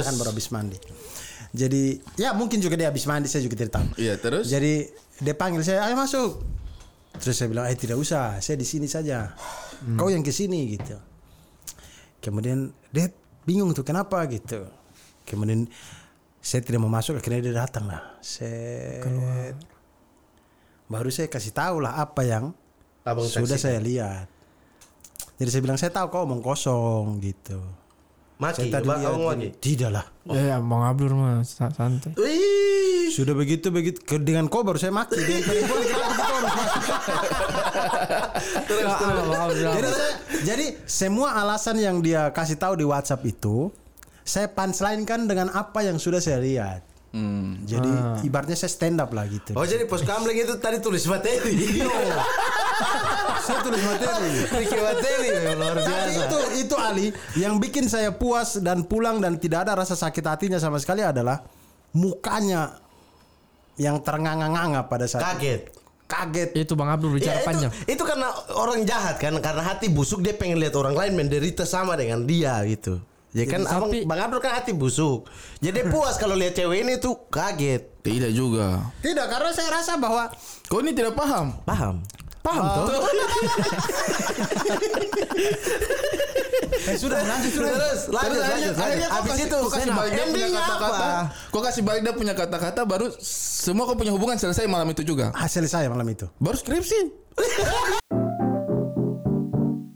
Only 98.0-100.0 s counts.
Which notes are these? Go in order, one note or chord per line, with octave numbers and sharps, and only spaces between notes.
A#2 G3 C4 E5
F5
A#2 G3 C4 G5
D5
C3 F3 G#3 D5
C3 F3 G#3
D3 G3 A#3
D3 G3 A#3